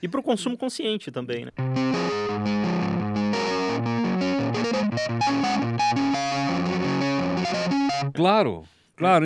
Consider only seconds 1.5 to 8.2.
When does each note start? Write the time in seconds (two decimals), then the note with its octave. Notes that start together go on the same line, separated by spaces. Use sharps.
1.59 C3
1.76 C4
1.93 F3 G#4
2.12 G#2
2.29 G#2
2.46 G#3
2.64 F3
2.81 G#2
2.99 G#2
3.16 G#3
3.33 F#3 A#4
3.51 C#4
3.69 A#2
3.86 A#3
4.04 F#3
4.21 C#4
4.39 A#2
4.54 A#3 G#4
4.64 A#4
4.73 G#3 C5
4.92 A#2
4.97 D#5
5.09 A#2
5.21 G#5
5.27 C#4
5.43 G#3 F#5
5.62 A#2
5.79 A#2 G#5
5.96 C#4
6.13 C#3 F5
6.32 C#4
6.49 F2
6.66 F#3
6.84 C#3
7.01 C#4
7.18 F2
7.37 F#3
7.45 F5
7.53 F3 D#5
7.71 C#4
7.89 C#3 F5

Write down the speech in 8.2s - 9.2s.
Claro, claro.